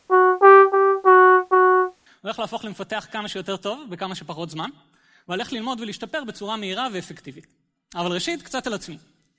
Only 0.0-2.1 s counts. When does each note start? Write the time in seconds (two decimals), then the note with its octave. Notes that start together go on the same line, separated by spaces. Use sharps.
0.11 F#4
0.42 G4
0.73 G4
1.05 F#4
1.52 F#4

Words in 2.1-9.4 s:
איך להפוך למפתח כמה שיותר טוב בכמה שפחות זמן, ואיך ללמוד ולהשתפר בצורה מהירה ואפקטיבית. אבל ראשית, קצת על עצמי.